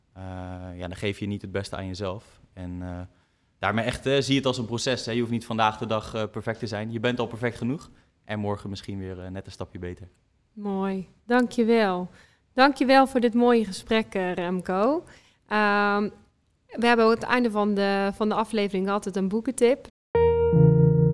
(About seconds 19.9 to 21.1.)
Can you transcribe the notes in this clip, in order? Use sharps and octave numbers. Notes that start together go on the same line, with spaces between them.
E2 A#4
C#3 E3